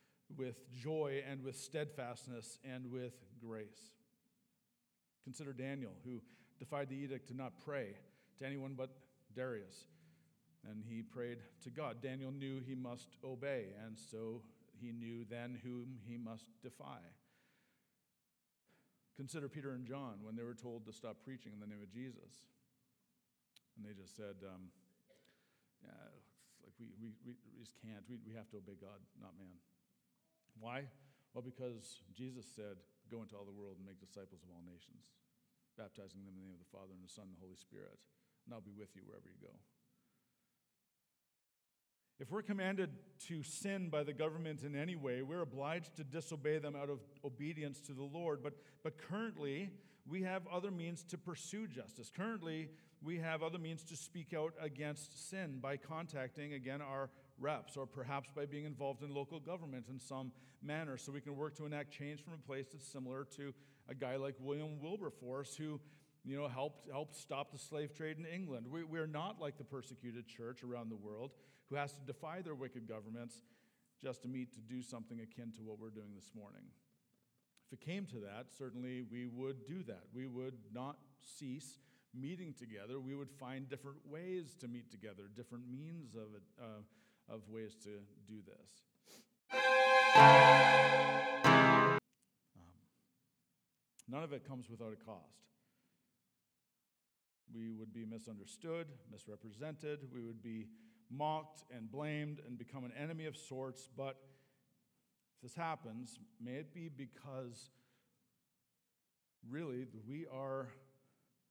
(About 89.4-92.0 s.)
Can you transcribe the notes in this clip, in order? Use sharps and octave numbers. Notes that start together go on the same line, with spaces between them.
C5 G5 G#5
C#3 A3 A5
C3 E3 G#3